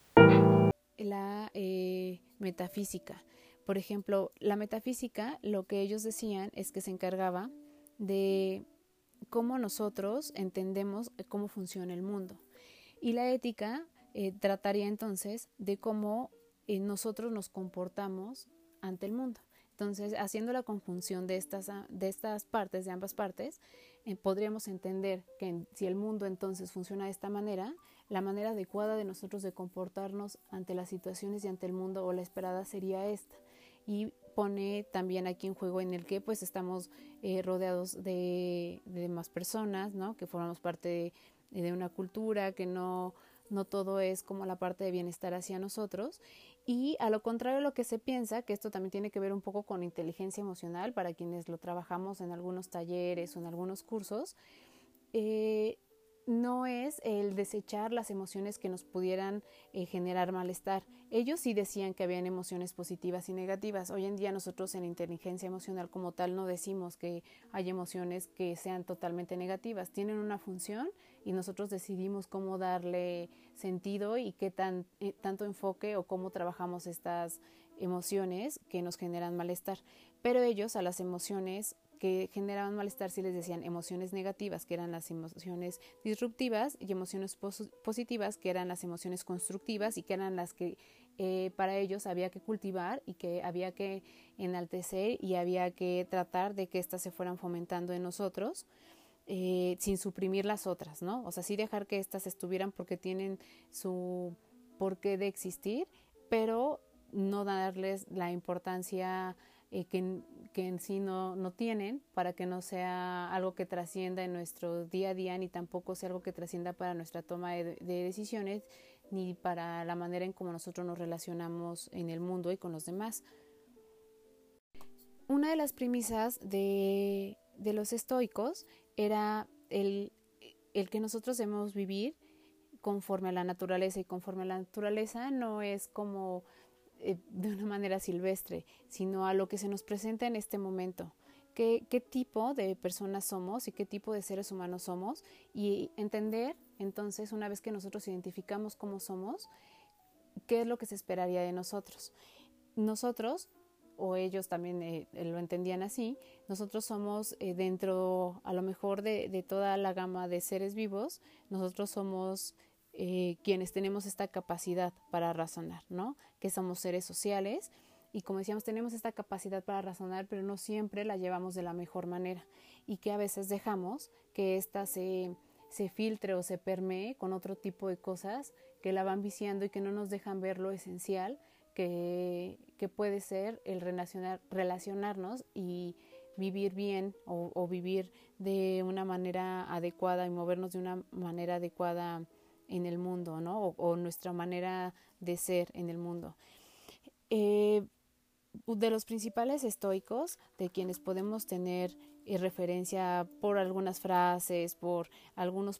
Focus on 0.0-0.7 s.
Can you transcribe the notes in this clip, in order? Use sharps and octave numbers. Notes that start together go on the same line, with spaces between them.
A2 E3 G3 A#4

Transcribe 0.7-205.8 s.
la eh, metafísica. Por ejemplo, la metafísica, lo que ellos decían es que se encargaba de cómo nosotros entendemos cómo funciona el mundo. Y la ética eh, trataría entonces de cómo nosotros nos comportamos ante el mundo. Entonces, haciendo la conjunción de estas, de estas partes, de ambas partes, eh, podríamos entender que si el mundo entonces funciona de esta manera, la manera adecuada de nosotros de comportarnos ante las situaciones y ante el mundo o la esperada sería esta. Y pone también aquí en juego en el que pues estamos eh, rodeados de, de más personas, ¿no? Que formamos parte de, de una cultura, que no, no todo es como la parte de bienestar hacia nosotros. Y a lo contrario de lo que se piensa, que esto también tiene que ver un poco con inteligencia emocional, para quienes lo trabajamos en algunos talleres o en algunos cursos, eh, no es el desechar las emociones que nos pudieran eh, generar malestar. Ellos sí decían que habían emociones positivas y negativas. Hoy en día nosotros en inteligencia emocional como tal no decimos que hay emociones que sean totalmente negativas. Tienen una función y nosotros decidimos cómo darle sentido y qué tan, eh, tanto enfoque o cómo trabajamos estas emociones que nos generan malestar. Pero ellos a las emociones que generaban malestar si les decían emociones negativas, que eran las emociones disruptivas, y emociones positivas, que eran las emociones constructivas y que eran las que eh, para ellos había que cultivar y que había que enaltecer y había que tratar de que éstas se fueran fomentando en nosotros. Eh, sin suprimir las otras, ¿no? O sea, sí dejar que éstas estuvieran porque tienen su porqué de existir, pero no darles la importancia eh, que, que, en sí no, no tienen para que no sea algo que trascienda en nuestro día a día ni tampoco sea algo que trascienda para nuestra toma de, decisiones ni para la manera en cómo nosotros nos relacionamos en el mundo y con los demás. Una de las premisas de, de los estoicos era el, el que nosotros debemos vivir conforme a la naturaleza y conforme a la naturaleza no es como eh, de una manera silvestre, sino a lo que se nos presenta en este momento. ¿Qué, qué tipo de personas somos y qué tipo de seres humanos somos y entender entonces una vez que nosotros identificamos cómo somos, qué es lo que se esperaría de nosotros. Nosotros, o ellos también eh, lo entendían así, nosotros somos eh, dentro a lo mejor de, de, toda la gama de seres vivos, nosotros somos eh, quienes tenemos esta capacidad para razonar, ¿no? Que somos seres sociales y como decíamos, tenemos esta capacidad para razonar, pero no siempre la llevamos de la mejor manera y que a veces dejamos que ésta se, se filtre o se permee con otro tipo de cosas que la van viciando y que no nos dejan ver lo esencial que, que puede ser el relacionar, relacionarnos y vivir bien o, o, vivir de una manera adecuada y movernos de una manera adecuada en el mundo, ¿no? O, nuestra manera de ser en el mundo. Eh, de los principales estoicos, de quienes podemos tener eh, referencia por algunas frases, por algunos